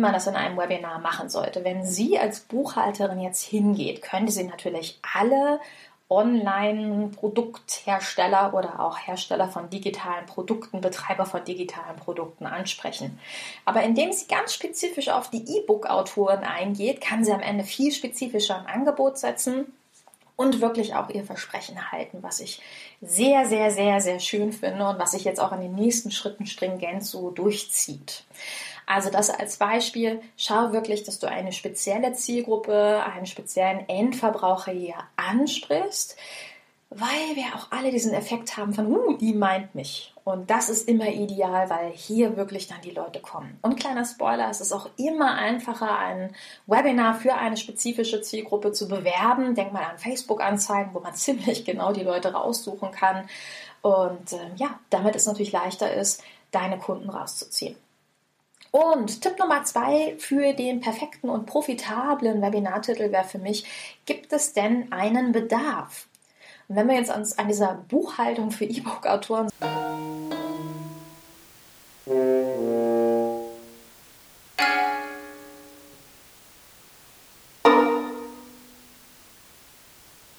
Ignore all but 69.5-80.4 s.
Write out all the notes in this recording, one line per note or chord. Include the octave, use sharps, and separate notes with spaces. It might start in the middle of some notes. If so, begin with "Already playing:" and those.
D#3 A#4 F5 F#5
E4
C3
A#2
C#4 D4 G#4 F#5 G#5 F6
B3 D4 A#4